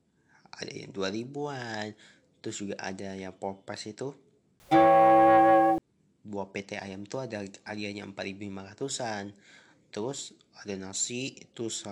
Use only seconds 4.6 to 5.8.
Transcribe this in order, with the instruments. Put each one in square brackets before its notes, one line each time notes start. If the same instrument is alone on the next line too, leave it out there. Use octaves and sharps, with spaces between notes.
[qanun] E3 E4 D6 [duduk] C#5 [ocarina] G5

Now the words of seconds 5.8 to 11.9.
buah PT ayam tuh ada harganya 4500-an terus ada nasi itu